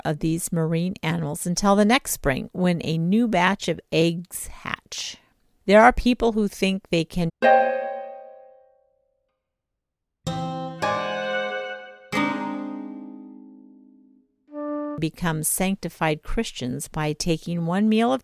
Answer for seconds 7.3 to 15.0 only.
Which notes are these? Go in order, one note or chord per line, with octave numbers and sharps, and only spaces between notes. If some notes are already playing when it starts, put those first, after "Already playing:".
C5 C#5 D#5 G5
E3 C4
G#3 C5 D5 F#5 G#5
G#3 C4 D4 D#4
D4